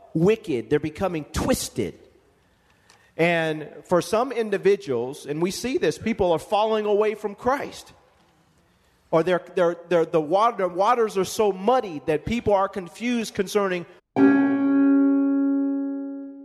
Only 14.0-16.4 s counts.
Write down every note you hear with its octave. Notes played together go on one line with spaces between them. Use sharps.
C#4 G4 G5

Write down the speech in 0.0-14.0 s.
wicked, they're becoming twisted. And for some individuals, and we see this, people are falling away from Christ or they're, they're, they're, the, water, waters are so muddy that people are confused concerning